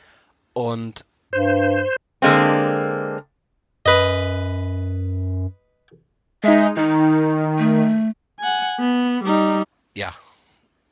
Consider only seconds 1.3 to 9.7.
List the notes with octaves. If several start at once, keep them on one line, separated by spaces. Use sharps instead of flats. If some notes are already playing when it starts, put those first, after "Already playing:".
G2 C5
D3 G#3 A#3 C4
F#2 B4 D#5
G#3 D#4 E5
D#3 D#4
A3
F#5 G#5
B3
G3 D#4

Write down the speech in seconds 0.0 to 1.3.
Und